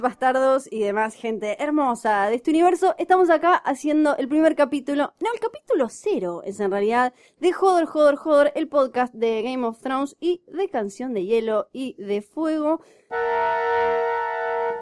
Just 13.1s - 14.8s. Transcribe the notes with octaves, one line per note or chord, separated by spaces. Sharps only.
A#4 E5 F#5 A5 A#5